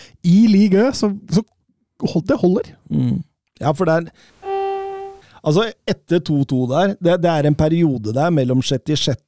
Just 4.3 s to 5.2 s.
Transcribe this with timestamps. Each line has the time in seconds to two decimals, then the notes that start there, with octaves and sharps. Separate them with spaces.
4.44 G4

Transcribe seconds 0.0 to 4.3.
i ligaø så, så det holder. Mm. Ja, for det er